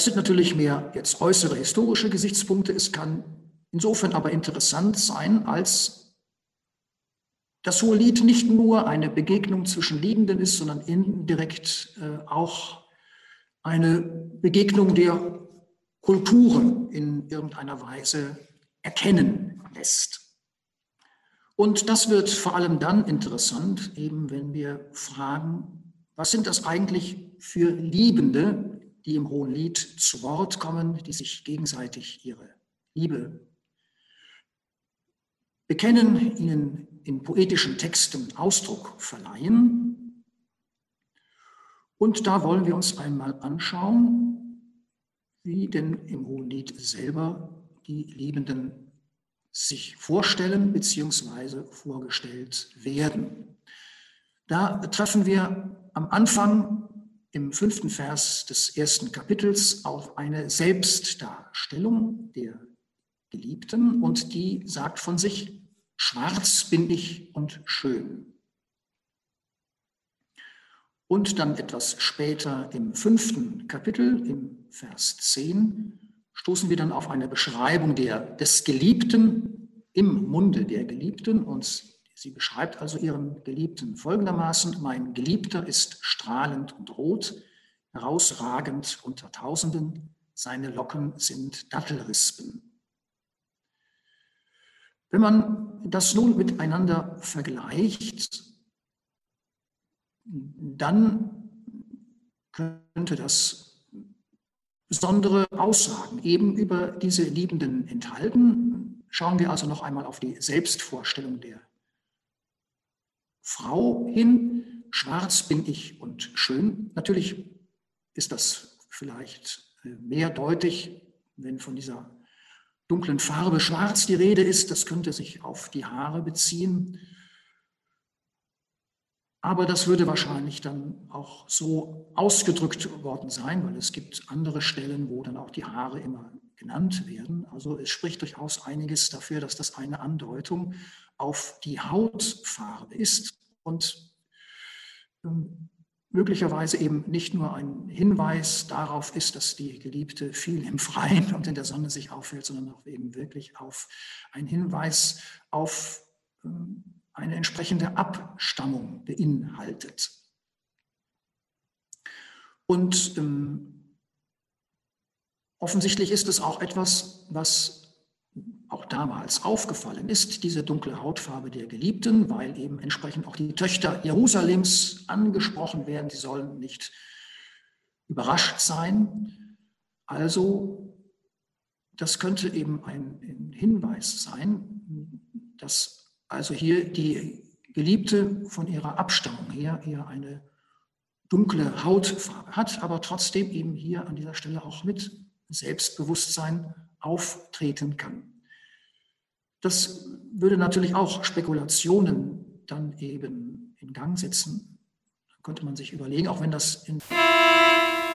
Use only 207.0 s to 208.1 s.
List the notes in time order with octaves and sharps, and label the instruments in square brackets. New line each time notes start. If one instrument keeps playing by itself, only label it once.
[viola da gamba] E4 F4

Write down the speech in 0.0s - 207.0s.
sind natürlich mehr jetzt äußere historische Gesichtspunkte. Es kann insofern aber interessant sein, als das Hohe Lied nicht nur eine Begegnung zwischen Liebenden ist, sondern indirekt äh, auch eine Begegnung der Kulturen in irgendeiner Weise erkennen lässt. Und das wird vor allem dann interessant, eben wenn wir fragen, was sind das eigentlich für Liebende, die im Hohen Lied zu Wort kommen, die sich gegenseitig ihre Liebe bekennen, ihnen in poetischen Texten Ausdruck verleihen. Und da wollen wir uns einmal anschauen, wie denn im Hohenlied selber die Liebenden sich vorstellen bzw. vorgestellt werden. Da treffen wir am Anfang im fünften Vers des ersten Kapitels auf eine Selbstdarstellung der Geliebten und die sagt von sich, schwarz bin ich und schön. Und dann etwas später im fünften Kapitel, im Vers 10, stoßen wir dann auf eine Beschreibung der, des Geliebten im Munde der Geliebten und Sie beschreibt also ihren Geliebten folgendermaßen, mein Geliebter ist strahlend und rot, herausragend unter Tausenden, seine Locken sind Dattelrispen. Wenn man das nun miteinander vergleicht, dann könnte das besondere Aussagen eben über diese Liebenden enthalten. Schauen wir also noch einmal auf die Selbstvorstellung der Frau hin, schwarz bin ich und schön. Natürlich ist das vielleicht äh, mehr deutlich, wenn von dieser dunklen Farbe schwarz die Rede ist. Das könnte sich auf die Haare beziehen. Aber das würde wahrscheinlich dann auch so ausgedrückt worden sein, weil es gibt andere Stellen, wo dann auch die Haare immer genannt werden. Also es spricht durchaus einiges dafür, dass das eine Andeutung auf die Hautfarbe ist und ähm, möglicherweise eben nicht nur ein Hinweis darauf ist, dass die Geliebte viel im Freien und in der Sonne sich aufhält, sondern auch eben wirklich auf ein Hinweis auf ähm, eine entsprechende Abstammung beinhaltet. Und ähm, offensichtlich ist es auch etwas, was auch damals aufgefallen ist, diese dunkle Hautfarbe der Geliebten, weil eben entsprechend auch die Töchter Jerusalems angesprochen werden. Sie sollen nicht überrascht sein. Also, das könnte eben ein, Hinweis sein, dass also hier die Geliebte von ihrer Abstammung her eher eine dunkle Hautfarbe hat, aber trotzdem eben hier an dieser Stelle auch mit Selbstbewusstsein auftreten kann. Das würde natürlich auch Spekulationen dann eben in Gang setzen. Da könnte man sich überlegen, auch wenn das in